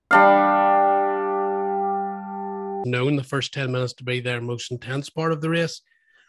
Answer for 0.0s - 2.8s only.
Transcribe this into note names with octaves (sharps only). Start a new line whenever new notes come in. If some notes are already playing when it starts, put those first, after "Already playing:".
G3 D4 F5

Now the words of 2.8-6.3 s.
known the first 10 minutes to be their most intense part of the race.